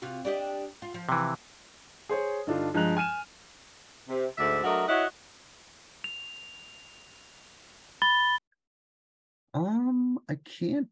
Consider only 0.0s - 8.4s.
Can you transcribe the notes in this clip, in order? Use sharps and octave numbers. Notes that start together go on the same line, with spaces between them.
C3 F4 F#4
D4 G4 D#5
F4
F3
C3 E3
G#4 C5 C#5
G2 D3 D4 D#4 F4
G2 F3 G#3 A#5 F#6 F7
G#5 F6 D#7 E7
C3
D2 G#2 D3 D5 E5
F#3 A3 D4 A#4 D#5
E4 F#4 C#5 D#5 F#5
F7
B5 A6 G7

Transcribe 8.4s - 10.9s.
Um, I can't